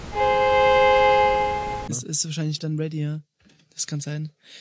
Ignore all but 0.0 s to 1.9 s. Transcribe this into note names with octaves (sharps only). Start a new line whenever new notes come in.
G#4 C5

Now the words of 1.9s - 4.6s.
Das ist wahrscheinlich dann ready, ja. Das kann sein.